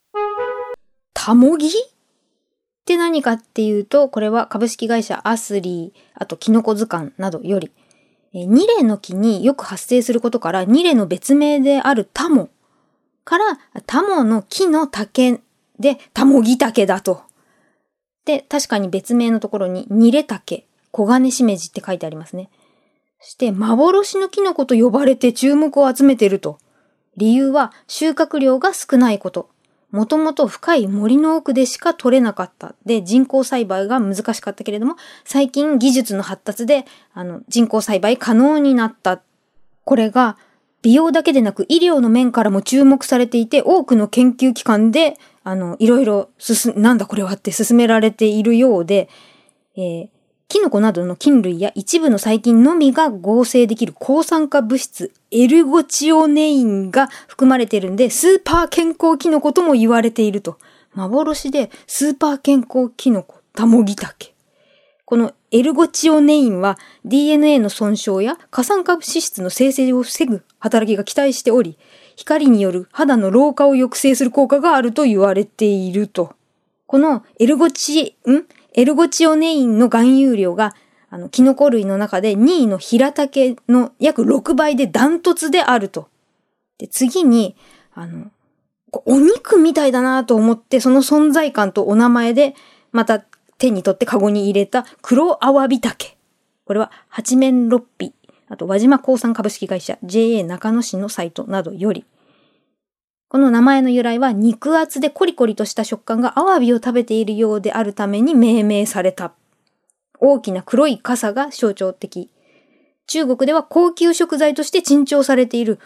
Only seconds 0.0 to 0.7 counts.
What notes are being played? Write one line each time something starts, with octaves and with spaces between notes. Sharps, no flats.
G#4
B4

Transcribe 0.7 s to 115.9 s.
たもぎって何かっていうと、これは株式会社アスリー、あとキノコ図鑑などより、二例の木によく発生することから、二例の別名であるタモから、タモの木の竹で、タモギ竹だと。で、確かに別名のところに、ニレ竹、黄金しめじって書いてありますね。そして、幻のキノコと呼ばれて注目を集めていると。理由は、収穫量が少ないこと。もともと深い森の奥でしか取れなかった。で、人工栽培が難しかったけれども、最近技術の発達で、あの、人工栽培可能になった。これが、美容だけでなく医療の面からも注目されていて、多くの研究機関で、あの、いろいろ進、なんだこれはって進められているようで、えー、キノコなどの菌類や一部の細菌のみが合成できる抗酸化物質、エルゴチオネインが含まれているんで、スーパー健康キノコとも言われていると。幻でスーパー健康キノコ、タモギタケ。このエルゴチオネインは DNA の損傷や過酸化脂質の生成を防ぐ働きが期待しており、光による肌の老化を抑制する効果があると言われていると。このエルゴチ、んエルゴチオネインの含有量が、あの、キノコ類の中で2位のヒラタケの約6倍でダントツであると。で、次に、あの、お肉みたいだなと思って、その存在感とお名前で、また手に取ってカゴに入れた黒アワビタケ。これは八面六臂、あと輪島鉱産株式会社 JA 中野市のサイトなどより、この名前の由来は肉厚でコリコリとした食感がアワビを食べているようであるために命名された。大きな黒い傘が象徴的。中国では高級食材として珍重されている。